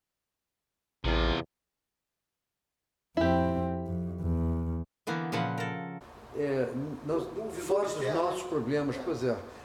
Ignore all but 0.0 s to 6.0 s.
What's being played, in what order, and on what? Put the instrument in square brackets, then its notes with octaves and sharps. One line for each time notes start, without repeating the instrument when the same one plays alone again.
[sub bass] A1 [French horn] E2 [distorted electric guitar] C3 F4
[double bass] F2 C4 [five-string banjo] E4 G4
[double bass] F2
E2
[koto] D3 E3 A#3 B3
A#2 C#3 F3 B4 F#5
A4 A#4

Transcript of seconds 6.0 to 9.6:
é, não, fora dos nossos problemas, pois é.